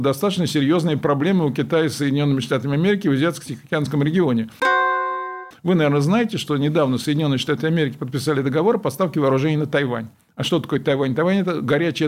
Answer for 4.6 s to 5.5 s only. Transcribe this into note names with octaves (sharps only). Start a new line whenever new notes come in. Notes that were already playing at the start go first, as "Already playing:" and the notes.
F#4 C5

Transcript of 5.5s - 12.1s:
Вы, наверное, знаете, что недавно Соединенные Штаты Америки подписали договор о поставке вооружений на Тайвань. А что такое Тайвань? Тайвань– это горячая